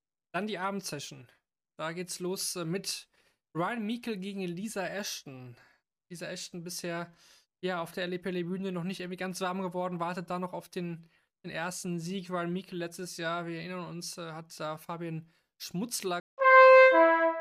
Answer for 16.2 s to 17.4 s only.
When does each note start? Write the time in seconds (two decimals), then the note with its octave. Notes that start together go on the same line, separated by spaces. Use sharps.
16.41 C5
16.92 E4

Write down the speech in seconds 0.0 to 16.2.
Dann die Abendsession. Da geht's los äh, mit Ryan Meikle gegen Lisa Ashton. Lisa Ashton bisher ja auf der LEPL-Bühne noch nicht irgendwie ganz warm geworden, wartet da noch auf den, den ersten Sieg. Ryan Meikle letztes Jahr, wir erinnern uns, äh, hat da Fabian Schmutzler